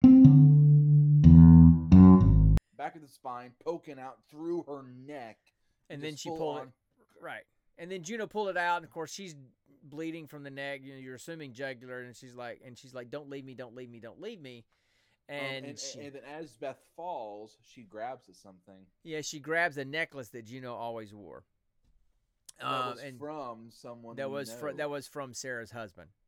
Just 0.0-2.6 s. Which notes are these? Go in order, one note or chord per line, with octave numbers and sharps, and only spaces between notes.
C4
D3
E2
F#2
G#1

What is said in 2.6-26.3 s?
back of the spine poking out through her neck, and then she pulled on- it right, and then Juno pulled it out, and of course she's bleeding from the neck. You know, you're assuming jugular, and she's like, and she's like, "Don't leave me, don't leave me, don't leave me." Um, And, and, she, and then as Beth falls, she grabs at something. yeah, she grabs a necklace that Juno always wore. Um, was and from someone that was fr- that was from Sarah's husband.